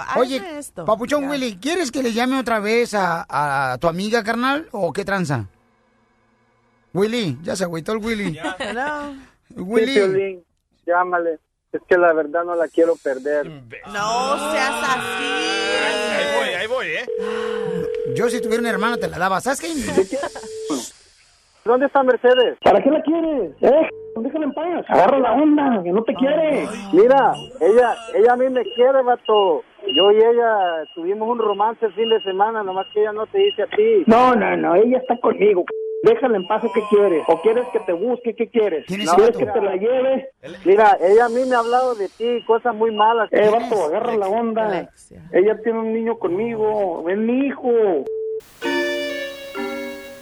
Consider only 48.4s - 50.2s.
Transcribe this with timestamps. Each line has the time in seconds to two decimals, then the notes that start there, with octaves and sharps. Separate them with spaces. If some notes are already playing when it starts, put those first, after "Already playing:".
48.61 C#4 F4 A#4 D5
49.09 C#5
49.55 B3 D4 G4 C#5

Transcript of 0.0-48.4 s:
Oye, esto. Papuchón Willy, ¿quieres que le llame otra vez a, a tu amiga, carnal? ¿O qué tranza? Willy, ya se agüitó el Willy. Hello. Willy. Sí, Piolín, llámale. Es que la verdad no la quiero perder. No seas así. Ahí voy, ahí voy, ¿eh? Yo si tuviera un hermano te la daba. ¿Sabes qué? ¿Dónde está Mercedes? ¿Para qué la quieres? Eh, déjala en paz. Agarra la onda, que no te quiere. Mira, ella, ella a mí me quiere, vato. Yo y ella tuvimos un romance el fin de semana, nomás que ella no te dice a ti. No, no, no, ella está conmigo. Déjala en paz, ¿o ¿qué quieres? ¿O quieres que te busque? ¿Qué quieres? ¿Quieres vato? que te la lleve? Mira, ella a mí me ha hablado de ti, cosas muy malas. Eh, vato, agarra la onda. Ella tiene un niño conmigo, es mi hijo.